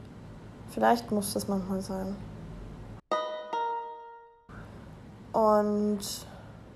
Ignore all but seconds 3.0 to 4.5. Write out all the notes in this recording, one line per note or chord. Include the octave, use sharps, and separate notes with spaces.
B4 D#5
A#4